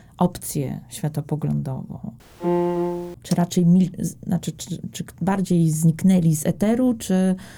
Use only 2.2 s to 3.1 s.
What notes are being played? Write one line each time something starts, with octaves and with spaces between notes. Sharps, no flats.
F3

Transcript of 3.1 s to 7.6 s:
Czy raczej znaczy, czy, czy bardziej zniknęli z eteru, czy